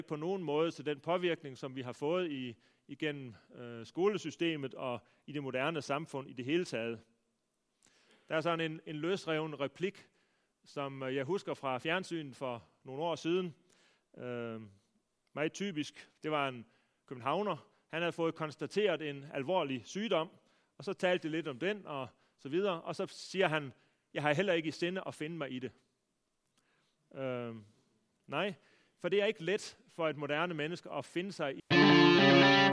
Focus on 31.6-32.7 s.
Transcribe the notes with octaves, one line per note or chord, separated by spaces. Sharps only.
D3 F3
G3
F3
C#3 G3
F3
G3